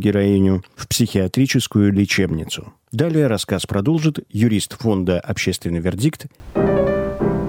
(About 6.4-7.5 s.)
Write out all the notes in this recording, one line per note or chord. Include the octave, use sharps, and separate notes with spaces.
C#2 C3 E3 G3 D#5
D5
C#5
D5
C#2 C3 E3 G3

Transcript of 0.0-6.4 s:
героиню в психиатрическую лечебницу. Далее рассказ продолжит юрист фонда «Общественный вердикт»